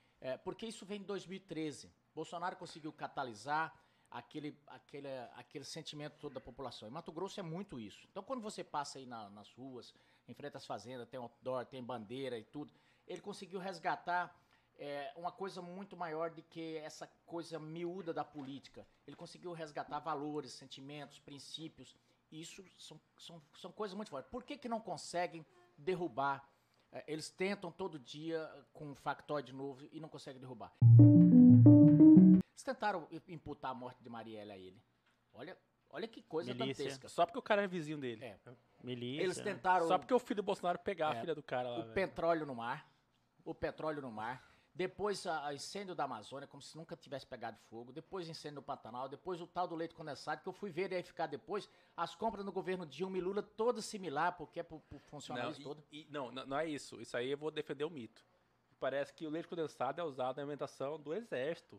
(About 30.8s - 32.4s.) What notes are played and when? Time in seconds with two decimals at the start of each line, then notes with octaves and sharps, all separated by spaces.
30.82 A#2
30.99 D4
31.15 F3
31.32 B3
31.50 A#2
31.66 D4
31.83 D#3
32.00 D#4
32.16 F#3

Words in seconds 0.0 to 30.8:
É, porque isso vem em 2013. Bolsonaro conseguiu catalisar aquele, aquele, aquele sentimento todo da população. E Mato Grosso é muito isso. Então, quando você passa aí na- nas ruas, enfrenta as fazendas, tem outdoor, tem bandeira e tudo, ele conseguiu resgatar é, uma coisa muito maior do que essa coisa miúda da política. Ele conseguiu resgatar valores, sentimentos, princípios. Isso são, são, são coisas muito fortes. Por que, que não conseguem derrubar é, Eles tentam todo dia com um factoide novo e não conseguem derrubar.